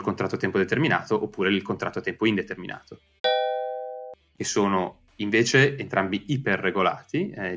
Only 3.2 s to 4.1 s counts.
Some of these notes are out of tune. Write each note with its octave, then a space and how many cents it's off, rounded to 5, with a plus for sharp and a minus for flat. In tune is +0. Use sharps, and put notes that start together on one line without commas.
B4 +45 D#5 +0 G5 +0